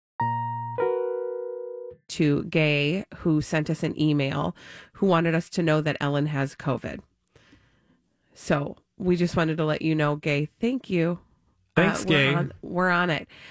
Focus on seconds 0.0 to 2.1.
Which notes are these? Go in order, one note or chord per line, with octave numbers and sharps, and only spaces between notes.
A#2 A#5
F#4 A#4 B4